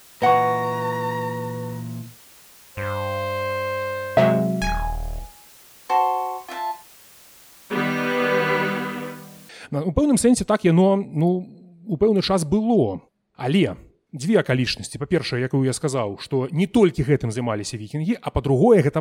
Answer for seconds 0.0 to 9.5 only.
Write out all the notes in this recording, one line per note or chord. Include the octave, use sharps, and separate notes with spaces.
A#2 E3 B4 D#5 F#5 A#5 C#6
G2 C5
C3 F#3 G#3 E5
D#1 G#5
F#4 C5 A5 C6
F4 E5 F#5 A5
D#3 G3 B3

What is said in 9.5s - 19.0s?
у пэўным сэнсе так яно ну у пэўны час было. Але дзве акалічнасці па-першае якую я сказаў што не толькі гэтым займаліся вікінгі а па-другое гэта